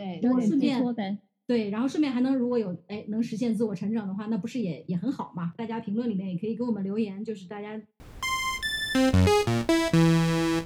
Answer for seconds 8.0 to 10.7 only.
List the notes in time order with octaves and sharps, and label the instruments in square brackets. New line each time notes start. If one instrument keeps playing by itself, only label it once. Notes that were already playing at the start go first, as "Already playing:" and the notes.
[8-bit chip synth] C6
A6
C4
F#2
G#4
A#2
E4
E3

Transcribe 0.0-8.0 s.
对，然后顺便。对，然后顺便还能如果有哎能实现自我成长的话，那不是也也很好嘛？大家评论里面也可以给我们留言，就是大家